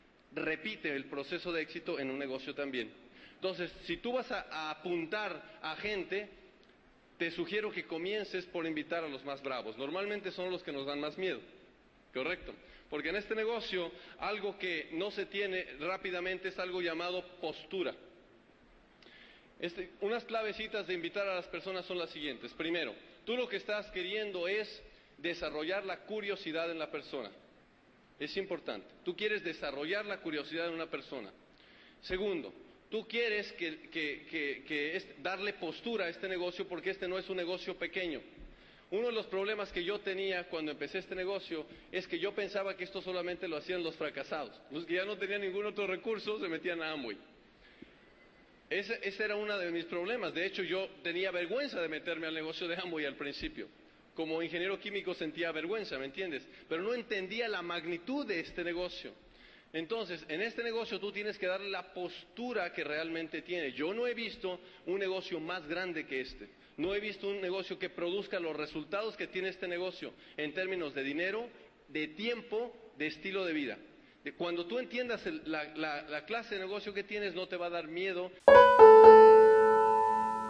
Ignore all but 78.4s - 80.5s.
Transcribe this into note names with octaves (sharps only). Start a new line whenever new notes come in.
C#5
B4
A4
A4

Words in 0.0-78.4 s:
repite el proceso de éxito en un negocio también. Entonces, si tú vas a, a apuntar a gente, te sugiero que comiences por invitar a los más bravos. Normalmente son los que nos dan más miedo. Correcto. Porque en este negocio algo que no se tiene rápidamente es algo llamado postura. Este, unas clavecitas de invitar a las personas son las siguientes. Primero, tú lo que estás queriendo es desarrollar la curiosidad en la persona. Es importante. Tú quieres desarrollar la curiosidad en una persona. Segundo, tú quieres que, darle postura a este negocio porque este no es un negocio pequeño. Uno de los problemas que yo tenía cuando empecé este negocio es que yo pensaba que esto solamente lo hacían los fracasados. Los que ya no tenían ningún otro recurso se metían a Amway. Ese, ese, era uno de mis problemas. De hecho, yo tenía vergüenza de meterme al negocio de Amway al principio. Como ingeniero químico sentía vergüenza, ¿me entiendes? Pero no entendía la magnitud de este negocio. Entonces, en este negocio tú tienes que darle la postura que realmente tiene. Yo no he visto un negocio más grande que este. No he visto un negocio que produzca los resultados que tiene este negocio en términos de dinero, de tiempo, de estilo de vida. Cuando tú entiendas la, clase de negocio que tienes, no te va a dar miedo